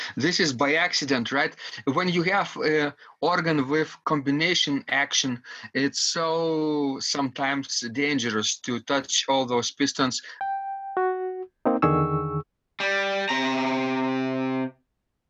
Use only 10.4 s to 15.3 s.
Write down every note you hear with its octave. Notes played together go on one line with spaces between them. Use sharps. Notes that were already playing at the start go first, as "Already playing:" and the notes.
G5
F#4
A#3 C4 D#4
E2 D3 D#3 G#4 C#6 E6
G3
C3 A#5